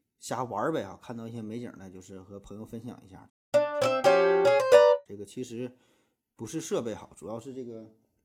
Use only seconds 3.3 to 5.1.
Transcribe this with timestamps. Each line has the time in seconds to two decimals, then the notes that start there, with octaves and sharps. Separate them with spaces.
3.54 D4
3.82 C4 D5 E5
4.04 F3 C#4 F#4 G4
4.45 C#4 G#4
4.60 C5
4.72 B4 D5 A#5